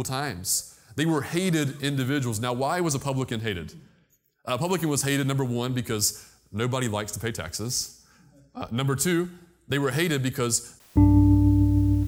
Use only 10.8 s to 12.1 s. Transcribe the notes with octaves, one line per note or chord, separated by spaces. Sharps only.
B1 G2 D4